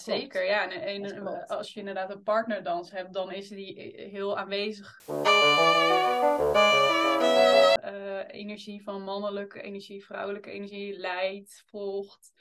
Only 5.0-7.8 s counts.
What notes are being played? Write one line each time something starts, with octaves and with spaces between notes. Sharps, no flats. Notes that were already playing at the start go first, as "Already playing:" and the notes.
D2
G#3 D5
D3
E3
E3
F#4
B3
D4
D2
G#3 D5
C#3
E4
C#3
B3 E5
F#3
C#3